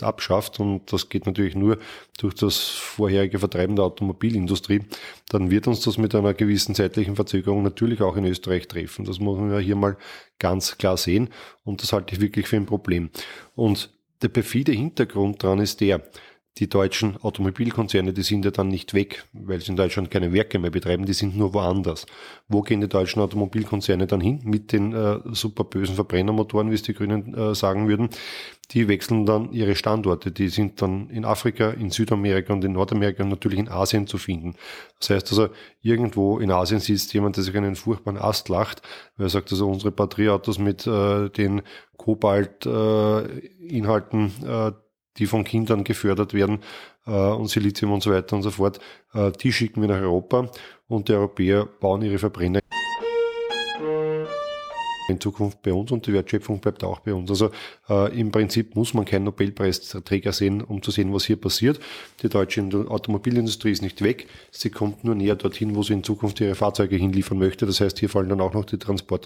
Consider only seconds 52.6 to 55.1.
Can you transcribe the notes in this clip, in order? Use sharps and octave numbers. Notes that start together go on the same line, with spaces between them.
A#5
A#4
G#5
D#3
D5
A#5